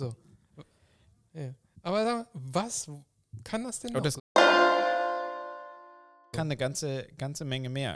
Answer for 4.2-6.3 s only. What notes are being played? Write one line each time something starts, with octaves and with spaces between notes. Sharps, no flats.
D4 F4 C5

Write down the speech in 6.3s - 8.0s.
kann eine ganze, ganze Menge mehr.